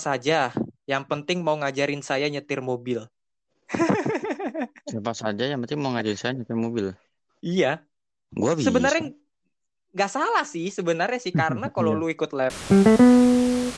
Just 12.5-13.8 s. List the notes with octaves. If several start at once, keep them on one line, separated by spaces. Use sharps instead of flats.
G3
A3
B3